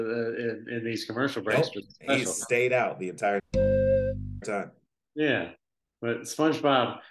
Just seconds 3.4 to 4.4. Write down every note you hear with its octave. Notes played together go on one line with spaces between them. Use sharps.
G1 C5